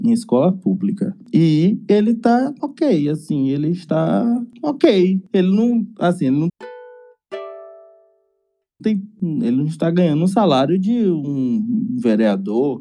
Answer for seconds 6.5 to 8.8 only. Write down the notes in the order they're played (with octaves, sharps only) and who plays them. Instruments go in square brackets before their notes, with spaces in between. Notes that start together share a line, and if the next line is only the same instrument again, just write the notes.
[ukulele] A4 B4
G4 A4 D5 E5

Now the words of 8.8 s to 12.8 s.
tem, ele não está ganhando um salário de um vereador,